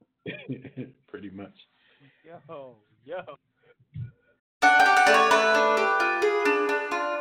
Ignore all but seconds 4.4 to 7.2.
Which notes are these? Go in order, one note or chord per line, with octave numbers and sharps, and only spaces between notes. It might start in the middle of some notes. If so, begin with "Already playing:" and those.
D4 F#5
G5
G4
F#5
A3 D5
C#5
A3 B4
D4
G4
F4
G#4
D4
D4
F4